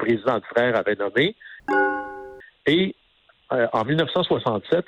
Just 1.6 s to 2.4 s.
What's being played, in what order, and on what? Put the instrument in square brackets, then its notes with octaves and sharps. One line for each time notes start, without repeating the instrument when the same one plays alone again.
[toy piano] D4 G4 C5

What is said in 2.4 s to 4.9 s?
Et euh, en 1967,